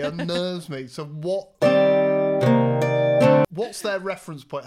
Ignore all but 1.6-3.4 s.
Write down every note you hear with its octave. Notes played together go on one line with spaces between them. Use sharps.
D#3 G3 C4 D5
C3 D#3 A#3
D5
D3 A3 C4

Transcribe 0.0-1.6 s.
It unnerves me. So what?